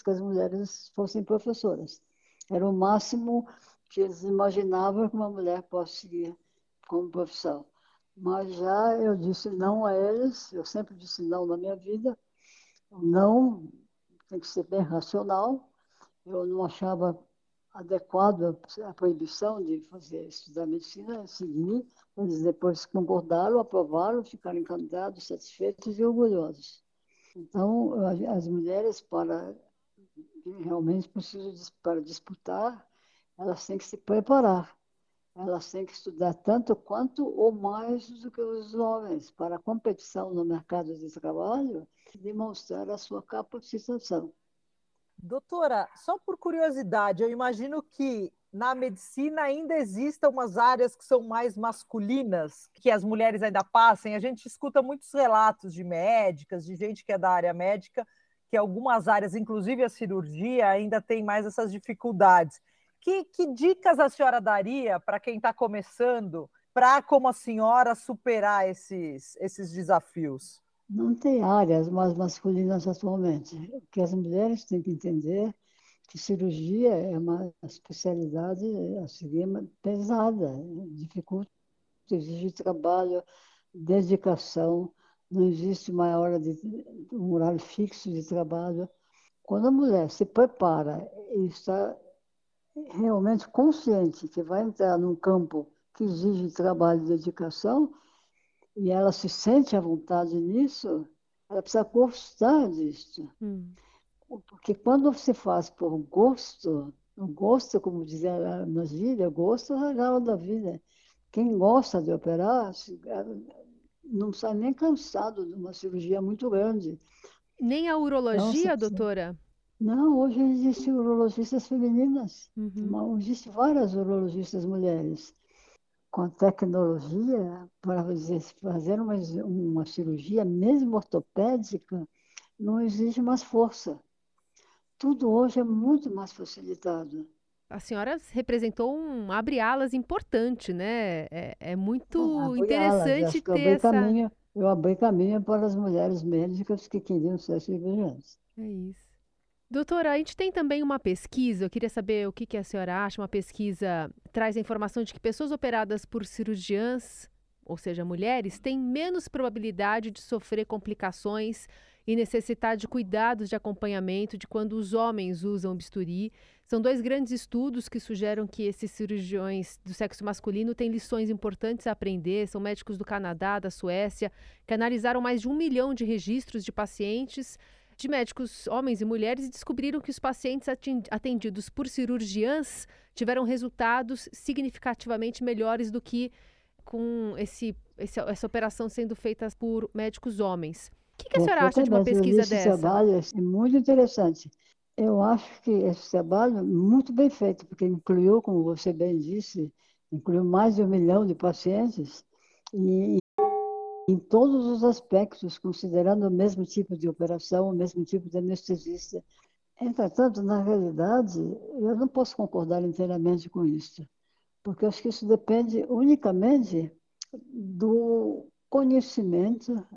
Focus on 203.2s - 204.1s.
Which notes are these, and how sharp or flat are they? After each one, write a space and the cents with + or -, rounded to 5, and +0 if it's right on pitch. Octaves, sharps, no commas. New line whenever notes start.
G#4 +10 G5 +0